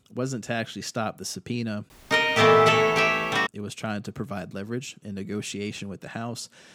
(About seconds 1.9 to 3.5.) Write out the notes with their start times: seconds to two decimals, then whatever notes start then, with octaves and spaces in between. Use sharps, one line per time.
2.11 D#4 A#4 D#5
2.36 A#2 E3 A3 B3 E4 G4
2.66 A4 C#5 E5 F#5
2.96 G4 C#5 E5
3.32 G3 F#4